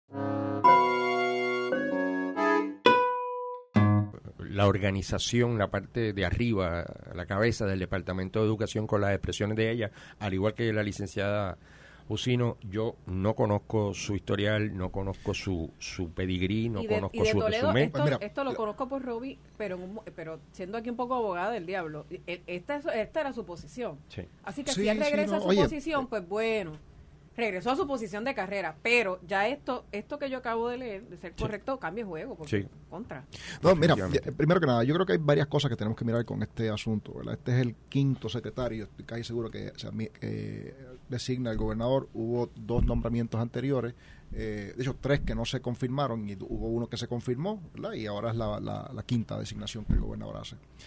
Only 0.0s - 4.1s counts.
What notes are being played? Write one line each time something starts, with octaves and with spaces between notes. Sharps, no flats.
G#2 C#3
B2 C5 F5 B5 C#6
G#1 C5 C#5
F#2
G2 E4 G#4 A4
B4
G#2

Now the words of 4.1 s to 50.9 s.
la organización, la parte de arriba, la cabeza del Departamento de Educación con las expresiones de ella, al igual que la licenciada Usino, yo no conozco su historial, no conozco su, su pedigrí, no conozco su resumen. Esto, pues esto, lo conozco por Roby, pero, pero siendo aquí un poco abogada del diablo, e, esta, esta era su posición. Así que si él regresa a su posición, pues bueno regresó a su posición de carrera, pero ya esto esto que yo acabo de leer, de ser correcto, cambia el juego, porque contra. No, mira, primero que nada, yo creo que hay varias cosas que tenemos que mirar con este asunto, ¿verdad? Este es el quinto secretario, estoy casi seguro que designa el gobernador, hubo dos nombramientos anteriores, eh, de hecho tres que no se confirmaron y hubo uno que se confirmó, ¿verdad? Y ahora es la, la, quinta designación que el gobernador hace.